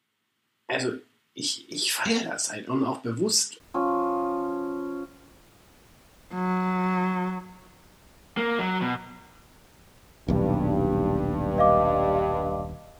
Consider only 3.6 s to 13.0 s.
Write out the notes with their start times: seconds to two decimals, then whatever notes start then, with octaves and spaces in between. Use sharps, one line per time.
3.74 F3 C#4
6.34 F#3
8.37 A#3
8.59 F#3
8.82 B2
10.28 D#1 B1 G2
11.58 D#5 F5 D6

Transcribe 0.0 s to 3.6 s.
also ich, ich feiere das halt und auch bewusst.